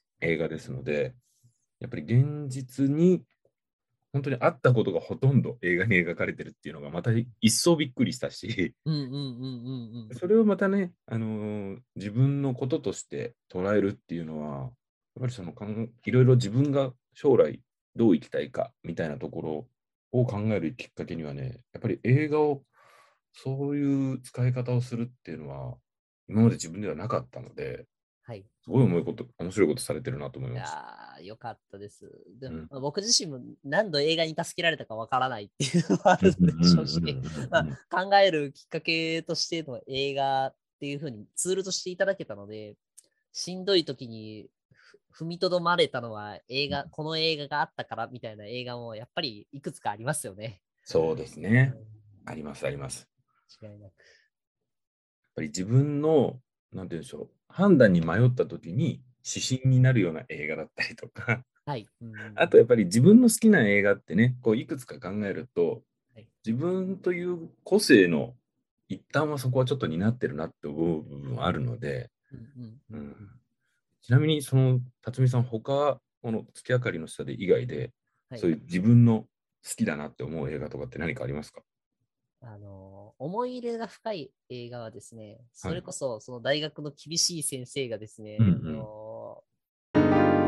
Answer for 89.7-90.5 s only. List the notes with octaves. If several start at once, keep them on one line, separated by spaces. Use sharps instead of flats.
G2 D3 G#3 B3 D#4
G4
F4